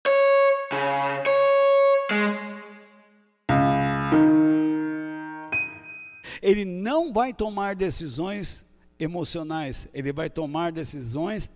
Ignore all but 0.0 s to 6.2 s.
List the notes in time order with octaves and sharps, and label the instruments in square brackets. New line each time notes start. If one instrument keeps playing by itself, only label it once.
[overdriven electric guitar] C#5
C#3
C#5
G#3
[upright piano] C#2
D#3
D#7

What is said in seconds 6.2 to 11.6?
Ele não vai tomar decisões emocionais, ele vai tomar decisões